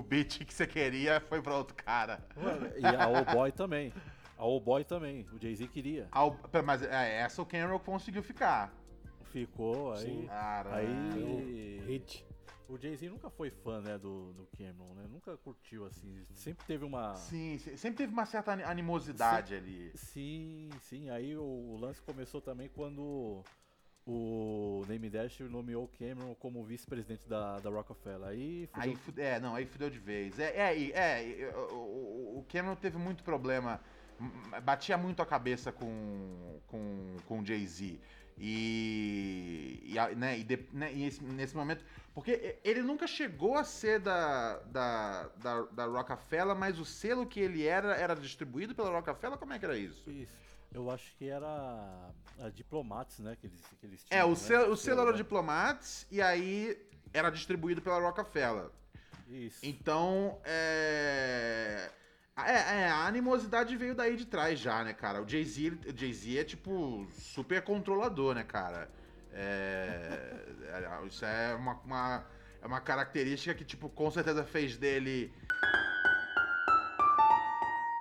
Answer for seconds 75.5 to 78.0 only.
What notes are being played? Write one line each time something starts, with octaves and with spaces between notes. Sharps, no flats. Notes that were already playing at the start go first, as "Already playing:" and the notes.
Already playing: F#6
G#6
G6
F#6
F6
E6
D6
A5
A#5
A#5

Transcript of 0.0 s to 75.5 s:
beat que você queria foi pra outro cara. E a O Boy também. A Old Boy também, o Jay-Z queria. Ao- mas é, essa o Cameron conseguiu ficar. Ficou, aí. Sim. Cara, Aí. Hit. O Jay-Z nunca foi fã, né, do, do Cameron, né? Nunca curtiu, assim. Sempre teve uma. Sim, se- sempre teve uma certa ani- animosidade ali. Sim, sim. Aí o, o lance começou também quando o Name Dash nomeou o Cameron como vice-presidente da, da Rockefeller. Aí, fudeu. Aí, é, não, aí fudeu de vez. É, é, é, e, o, o- Cameron teve muito problema, batia muito a cabeça com, com, com o Jay-Z. E, e, né, e, de- né, e esse- nesse momento. Porque ele nunca chegou a ser da, da, da, da Rockefeller, mas o selo que ele era era distribuído pela Rockefeller? Como é que era isso? Isso. Eu acho que era a Diplomats, né? Que eles, que eles É, tinham, o né? selo, o selo era? Diplomats e aí era distribuído pela Rockefeller. Isso. Então, é... É, é, a animosidade veio daí de trás já, né, cara? O Jay-Z o Jay-Z é, tipo, super controlador, né, cara? É... é, Isso é uma, uma- é uma característica que, tipo, com certeza fez dele